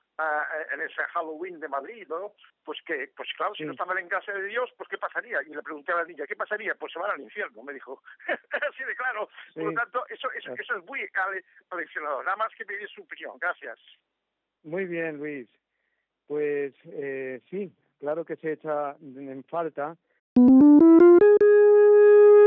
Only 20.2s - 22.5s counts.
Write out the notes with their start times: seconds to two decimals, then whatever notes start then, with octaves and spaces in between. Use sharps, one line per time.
20.36 B3
20.48 C4
20.61 D4
20.81 E4
21.00 F4
21.21 G#4
21.41 G#4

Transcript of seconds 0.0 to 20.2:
en ese Halloween de Madrid, ¿no? Pues que, pues claro, si no estaban en casa de Dios, pues ¿qué pasaría? Y le pregunté a la niña, ¿qué pasaría? Pues se van al infierno, me dijo. Así de claro. Por lo tanto, eso, eso, eso es muy aleccionador. Nada más que pedir su opinión. Gracias. Muy bien, Luis. Pues eh, sí, claro que se echa en falta